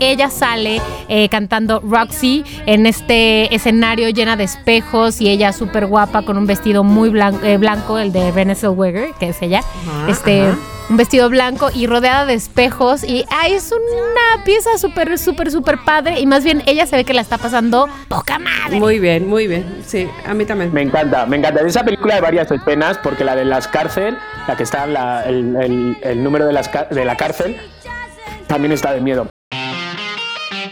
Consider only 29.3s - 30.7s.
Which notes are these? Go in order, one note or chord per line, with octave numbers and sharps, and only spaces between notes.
C3
F3
G#3
A#4
D#5
G3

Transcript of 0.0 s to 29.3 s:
ella sale eh, cantando Roxy en este escenario llena de espejos y ella súper guapa con un vestido muy blan- eh, blanco, el de Renée Zellweger, que es ella. Ajá, este. ajá. Un vestido blanco y rodeada de espejos. Y ay, es una pieza súper, súper, súper padre. Y más bien ella se ve que la está pasando poca madre. Muy bien, muy bien. Sí, a mí también. Me encanta, me encanta. De esa película hay varias escenas, porque la de las cárcel, la que está en la- el, el- el número de, las, de la cárcel, también está de miedo.